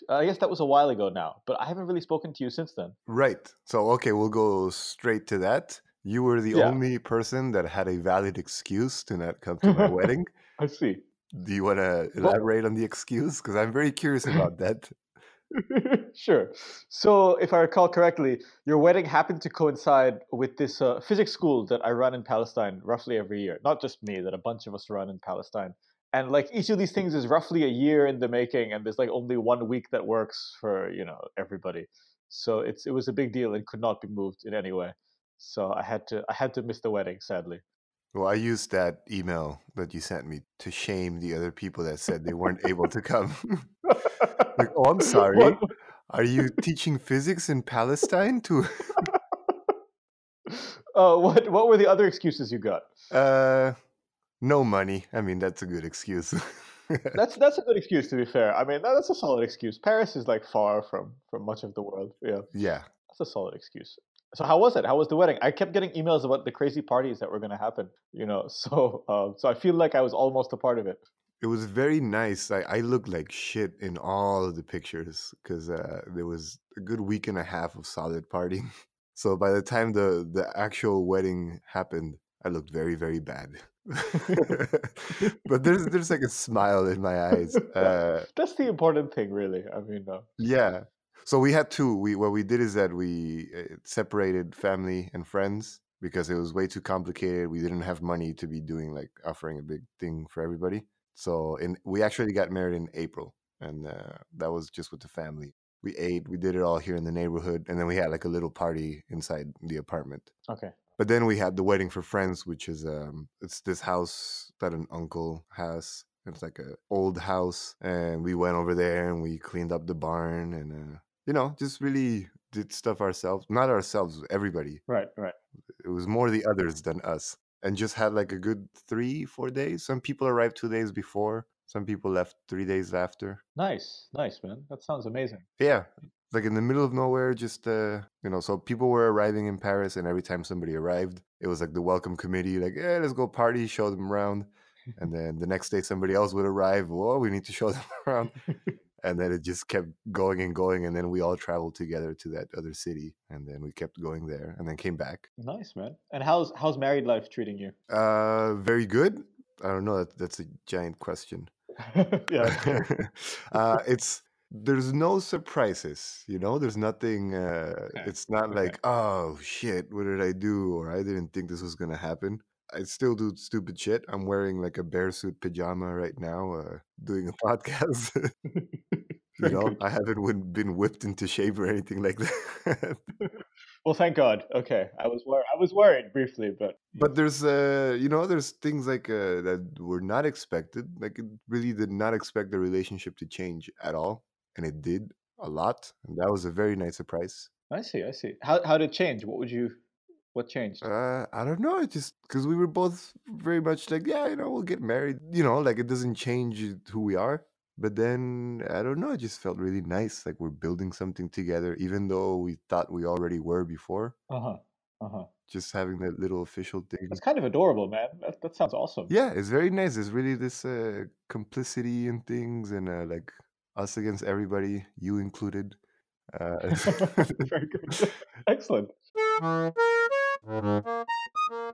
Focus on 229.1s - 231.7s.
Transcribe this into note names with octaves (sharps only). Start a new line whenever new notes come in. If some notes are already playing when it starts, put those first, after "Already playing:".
A4
E3
A#4
C#5
A2
G#2
A#3
A#5
D#6
A#3